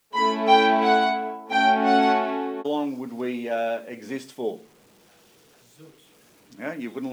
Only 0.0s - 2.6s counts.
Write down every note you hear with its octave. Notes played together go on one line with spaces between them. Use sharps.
A3 C#4 E4 B5
G5
F#5
A3 C#4 F#4 G5
F#5